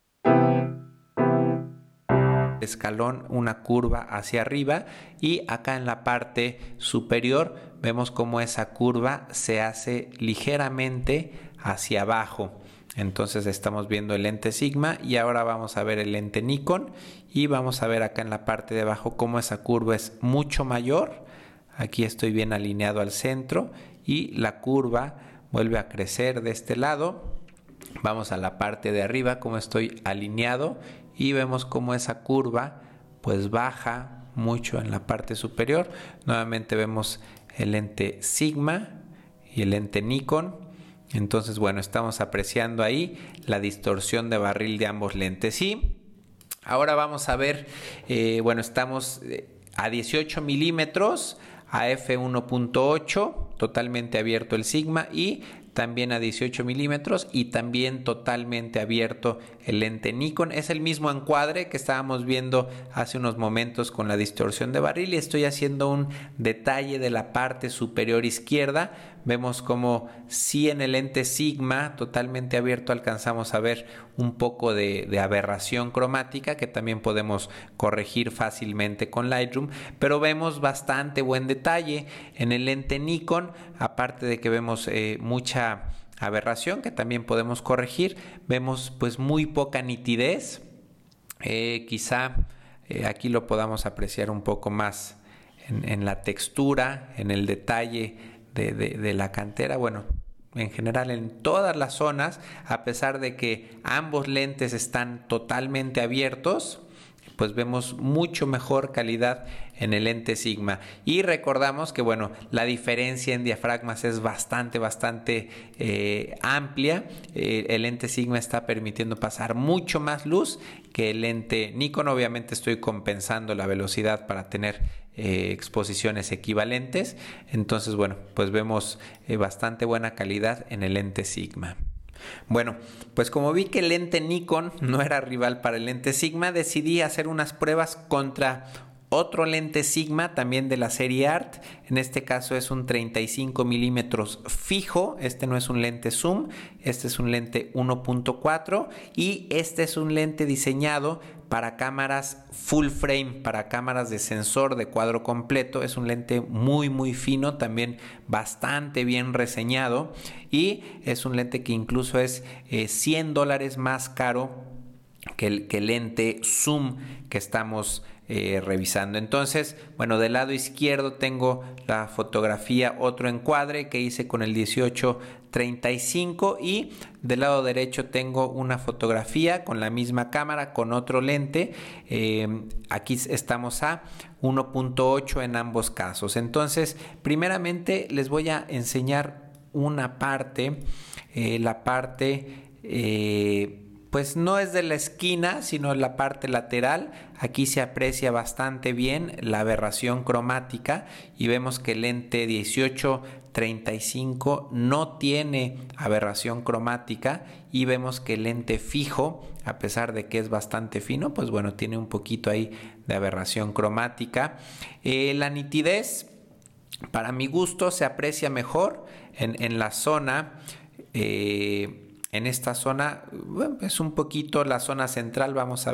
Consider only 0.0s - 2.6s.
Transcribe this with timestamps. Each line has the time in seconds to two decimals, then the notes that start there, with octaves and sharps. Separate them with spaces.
0.25 C3 E3 B3 E4 G4
1.17 C3 E3 B3 E4 G4
2.09 C2 C3 G3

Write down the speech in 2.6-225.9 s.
escalón, una curva hacia arriba y acá en la parte superior vemos cómo esa curva se hace ligeramente hacia abajo. Entonces estamos viendo el lente Sigma y ahora vamos a ver el lente Nikon y vamos a ver acá en la parte de abajo cómo esa curva es mucho mayor. Aquí estoy bien alineado al centro y la curva vuelve a crecer de este lado. Vamos a la parte de arriba como estoy alineado y vemos cómo esa curva pues baja mucho en la parte superior. Nuevamente vemos el lente Sigma y el lente Nikon entonces, bueno, estamos apreciando ahí la distorsión de barril de ambos lentes. Y ahora vamos a ver, eh, bueno, estamos eh, a 18 milímetros, a f1.8, totalmente abierto el sigma y también a 18 milímetros y también totalmente abierto el lente Nikon. Es el mismo encuadre que estábamos viendo hace unos momentos con la distorsión de barril y estoy haciendo un detalle de la parte superior izquierda. Vemos como si en el lente Sigma totalmente abierto alcanzamos a ver un poco de, de aberración cromática que también podemos corregir fácilmente con Lightroom, pero vemos bastante buen detalle en el lente Nikon, aparte de que vemos eh, mucha aberración que también podemos corregir. Vemos pues muy poca nitidez. Eh, quizá eh, aquí lo podamos apreciar un poco más en, la textura, en el detalle de la cantera. Bueno, en general en todas las zonas, a pesar de que ambos lentes están totalmente abiertos, pues vemos mucho mejor calidad en el lente Sigma. Y recordamos que, bueno, la diferencia en diafragmas es bastante, bastante eh, amplia. Eh, el lente Sigma está permitiendo pasar mucho más luz que el lente Nikon. Obviamente estoy compensando la velocidad para tener eh, exposiciones equivalentes. Entonces, bueno, pues vemos bastante buena calidad en el lente Sigma. Bueno, pues como vi que el lente Nikon no era rival para el lente Sigma, decidí hacer unas pruebas contra otro lente Sigma también de la serie Art. En este caso es un 35 milímetros fijo. Este no es un lente zoom. Este es un lente 1.4 y este es un lente diseñado para cámaras full frame, para cámaras de sensor de cuadro completo. Es un lente muy muy fino, también bastante bien reseñado y es un lente que incluso es 100 eh, dólares más caro que el, lente zoom que estamos eh, revisando. Entonces, bueno, del lado izquierdo tengo la fotografía, otro encuadre que hice con el 1835 y del lado derecho tengo una fotografía con la misma cámara, con otro lente. Eh, aquí estamos a 1.8 en ambos casos. Entonces, primeramente les voy a enseñar una parte, eh, la parte pues no es de la esquina, sino en la parte lateral. Aquí se aprecia bastante bien la aberración cromática y vemos que el lente 1835 no tiene aberración cromática y vemos que el lente fijo, a pesar de que es bastante fino, pues bueno, tiene un poquito ahí de aberración cromática. Eh, la nitidez, para mi gusto, se aprecia mejor en, la zona. Eh, en esta zona es un poquito la zona central vamos a